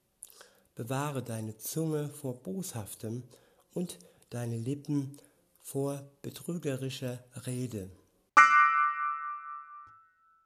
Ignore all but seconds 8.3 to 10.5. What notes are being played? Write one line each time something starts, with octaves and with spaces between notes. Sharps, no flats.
D6 E6 F#6 A#6 C7 D7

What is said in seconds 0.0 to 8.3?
Bewahre deine Zunge vor Boshaftem und deine Lippen vor betrügerischer Rede.